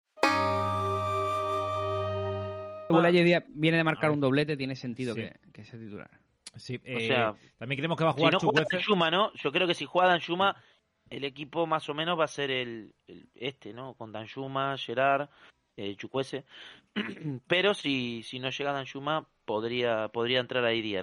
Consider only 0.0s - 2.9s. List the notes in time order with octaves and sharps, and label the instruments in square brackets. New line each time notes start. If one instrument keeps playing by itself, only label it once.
[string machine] G2 G4 A#5 [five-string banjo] C#4 D#4 [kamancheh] D#5 [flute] D6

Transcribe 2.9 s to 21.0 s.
Bulaye viene de marcar un doblete, tiene sentido Sí. que, que sea titular. Sí, O eh, sea, también creemos que va a Si jugar no juega. Danjuma, ¿no? Yo creo que si juega Danjuma, el equipo más o menos va a ser el, el este, ¿no? Con Danjuma, Gerard, eh, Chukwueze. Pero si, si no llega Danjuma, podría, podría entrar ahí día.